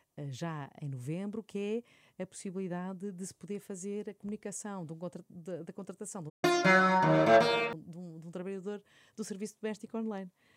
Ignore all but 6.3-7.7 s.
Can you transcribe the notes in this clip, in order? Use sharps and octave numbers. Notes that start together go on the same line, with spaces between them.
F4
F#3
D#2
A2
A#3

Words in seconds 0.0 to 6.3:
já em novembro, que é a possibilidade de se poder fazer a comunicação um contra, de, da contratação de